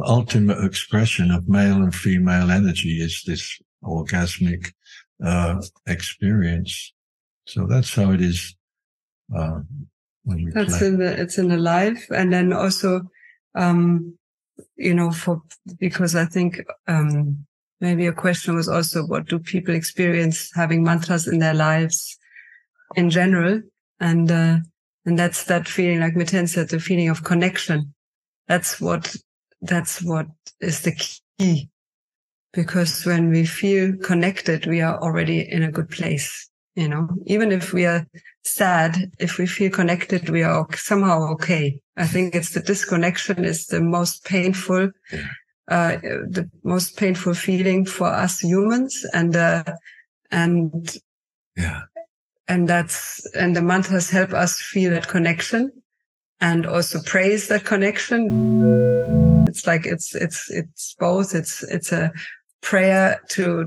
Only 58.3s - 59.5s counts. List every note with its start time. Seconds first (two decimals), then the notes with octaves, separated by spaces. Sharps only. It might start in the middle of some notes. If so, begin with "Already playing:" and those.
Already playing: B2 A3
58.62 B4
59.06 E2 C#3 E3 A3